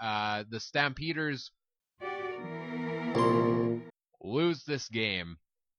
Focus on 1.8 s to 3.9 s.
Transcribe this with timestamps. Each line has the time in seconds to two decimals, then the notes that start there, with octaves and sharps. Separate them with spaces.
2.02 F#4 G4 D5
2.36 E3 B3 A#4
3.15 C2 A#2 C6